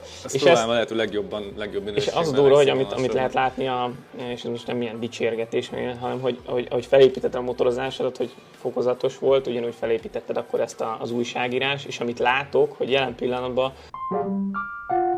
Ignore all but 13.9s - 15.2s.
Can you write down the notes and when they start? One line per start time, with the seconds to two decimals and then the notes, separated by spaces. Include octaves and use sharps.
13.94 C6
14.11 F#3 G4 G#4 D5 F5
14.25 G3
14.54 D6 F6
14.90 F4 F5 F#5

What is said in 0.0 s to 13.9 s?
azt és próbálom a lehető legjobban, legjobb És az durva, hogy amit, amit lehet látni, a, és ez most nem ilyen dicsérgetés, hanem hogy, hogy, hogy felépítetted a motorozásodat, hogy fokozatos volt, ugyanúgy felépítetted akkor ezt a, az újságírás, és amit látok, hogy jelen pillanatban